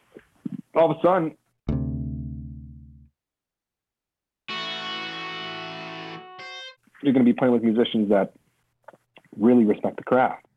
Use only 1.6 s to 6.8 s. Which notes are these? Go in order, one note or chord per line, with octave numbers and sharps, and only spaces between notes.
D2 C3
E3 A3 F#4
C5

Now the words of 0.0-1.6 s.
all of a sudden